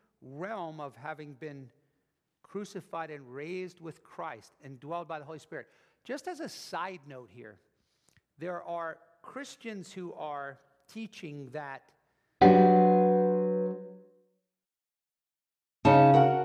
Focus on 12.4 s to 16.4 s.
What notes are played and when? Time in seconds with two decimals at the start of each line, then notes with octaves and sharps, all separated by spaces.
12.42 F#3 D4 G4 B4 C5 F#5
15.85 C#3 C#4 D#4 C#5 A5
16.14 F#4 A#4 F#5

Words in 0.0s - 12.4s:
realm of having been crucified and raised with Christ and dwelled by the Holy Spirit. Just as a side note here, there are Christians who are teaching that